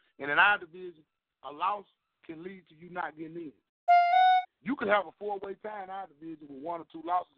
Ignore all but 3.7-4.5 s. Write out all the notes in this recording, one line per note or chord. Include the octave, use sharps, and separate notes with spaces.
F5
F#5